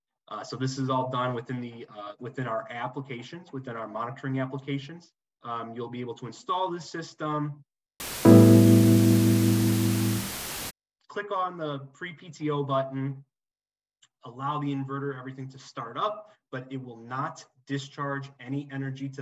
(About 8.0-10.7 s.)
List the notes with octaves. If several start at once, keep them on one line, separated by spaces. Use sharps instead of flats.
A2 G3 B3 E4